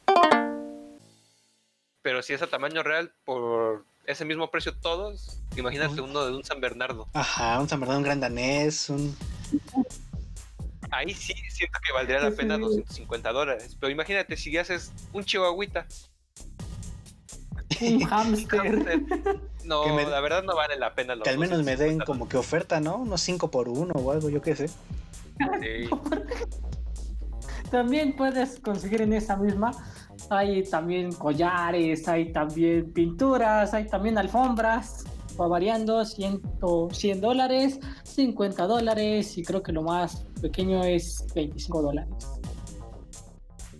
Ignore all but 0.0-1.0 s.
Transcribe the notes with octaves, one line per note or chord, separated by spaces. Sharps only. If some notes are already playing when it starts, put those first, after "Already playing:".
G4
F4
D#4
A#3 D4